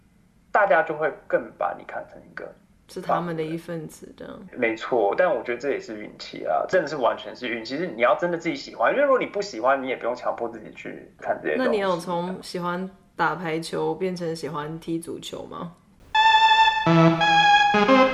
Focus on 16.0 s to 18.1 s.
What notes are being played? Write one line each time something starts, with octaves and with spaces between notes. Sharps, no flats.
A5
E3
G#5
G#3
C4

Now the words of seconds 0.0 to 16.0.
大家就会更把你看成一个。是他们的一份子，这样没错。但我觉得这也是运气啊，真的是完全是运气。其实你要真的自己喜欢，因为如果你不喜欢，你也不用强迫自己去看这些。那你有从喜欢打排球变成喜欢踢足球吗？